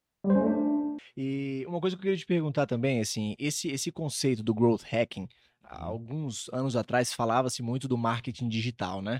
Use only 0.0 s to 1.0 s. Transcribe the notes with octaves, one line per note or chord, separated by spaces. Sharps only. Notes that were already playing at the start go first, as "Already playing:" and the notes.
G3
C5
C#4
A3
D4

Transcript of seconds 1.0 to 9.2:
E uma coisa que eu queria te perguntar também, assim, esse, esse conceito do growth hacking, há alguns anos atrás falava-se muito do marketing digital, né?